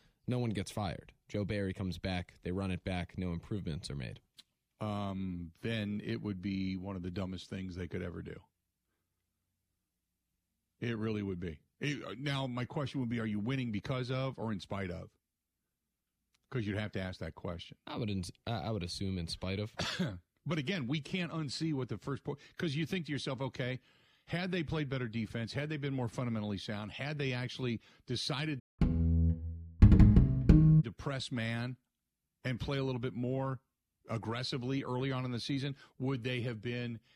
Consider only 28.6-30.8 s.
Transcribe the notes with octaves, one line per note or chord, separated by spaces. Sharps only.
E2
G#2
F#2
G#2
C3
D#3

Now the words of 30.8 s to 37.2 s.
to press man and play a little bit more aggressively early on in the season, would they have been